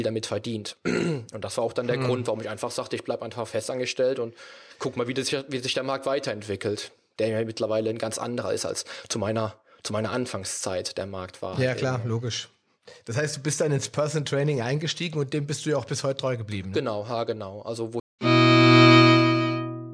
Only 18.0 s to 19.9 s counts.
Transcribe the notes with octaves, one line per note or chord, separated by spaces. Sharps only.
B2 E4 D#5